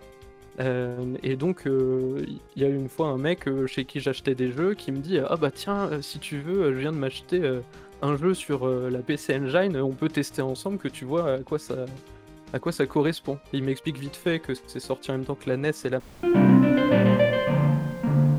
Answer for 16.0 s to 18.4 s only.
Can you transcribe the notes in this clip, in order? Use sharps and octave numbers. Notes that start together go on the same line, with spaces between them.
F4
C3 G3 A#3 D4
C4
D4
C5
A#2 G3 A#3 D5
C5
D5
C5
D3 F3 A#3
D3 A#3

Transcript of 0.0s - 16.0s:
Et donc, il y a une fois un mec chez qui j'achetais des jeux qui me dit Ah bah tiens, si tu veux, je viens de m'acheter un jeu sur la PC Engine, on peut tester ensemble que tu vois à quoi ça, à quoi ça correspond. il m'explique vite fait que c'est sorti en même temps que la NES et la